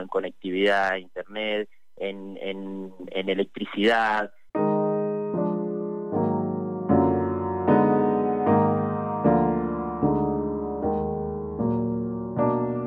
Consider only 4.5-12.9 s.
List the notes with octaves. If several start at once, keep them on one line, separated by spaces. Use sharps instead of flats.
D#3 G#3 D#4
F3 G#3 D4
G#2 D#3 F#3 A#3
F#2 D3 F#3 A#3 F4
D3 G#3 B3 D#4
G#2 D#3 A#3 D#4
D2 D3 F3 A#3 F4
D2 D3 G#3 D#4 G#4
D#2 D#3 G#3
A#2 F#3 A#3
B2 A#3 D4